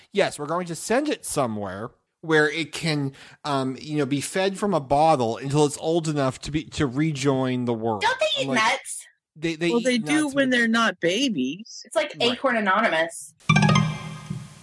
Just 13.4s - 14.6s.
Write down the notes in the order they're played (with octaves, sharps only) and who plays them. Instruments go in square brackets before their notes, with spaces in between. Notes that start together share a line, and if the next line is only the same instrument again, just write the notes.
[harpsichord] D6
G5
G#5
D#5
C6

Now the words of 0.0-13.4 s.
Yes, we're going to send it somewhere where it can, um, you know, be fed from a bottle until it's old enough to be to rejoin the world. Don't they eat like, nuts? They, they well, they do when they're not babies. It's like Right. Acorn Anonymous.